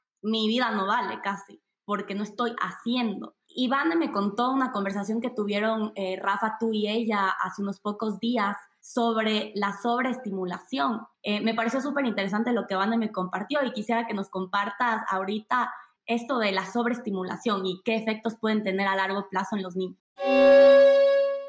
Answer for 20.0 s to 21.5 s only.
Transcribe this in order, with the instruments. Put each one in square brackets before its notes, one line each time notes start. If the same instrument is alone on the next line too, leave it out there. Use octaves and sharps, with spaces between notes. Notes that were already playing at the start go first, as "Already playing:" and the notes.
[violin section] C4 G4 C#5